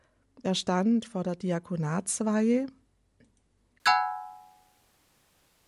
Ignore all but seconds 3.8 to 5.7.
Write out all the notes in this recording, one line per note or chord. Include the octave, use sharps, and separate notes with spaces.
F#5 G#5 B5 E6 F#6 G#6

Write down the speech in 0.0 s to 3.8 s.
Er stand vor der Diakonatsweihe